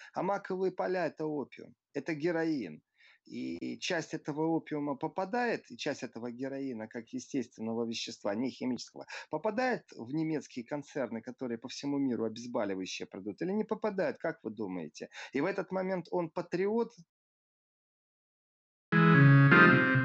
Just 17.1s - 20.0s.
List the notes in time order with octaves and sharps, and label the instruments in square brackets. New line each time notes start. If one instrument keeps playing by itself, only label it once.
[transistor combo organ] E3 G#3
C#3
F3 G3 A3 C4 D#4 F4
C3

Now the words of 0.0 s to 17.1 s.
А маковые поля– это опиум, это героин. И часть этого опиума попадает, и часть этого героина, как естественного вещества, не химического, попадает в немецкие концерны, которые по всему миру обезболивающие продают, или не попадает, как вы думаете? И в этот момент он патриот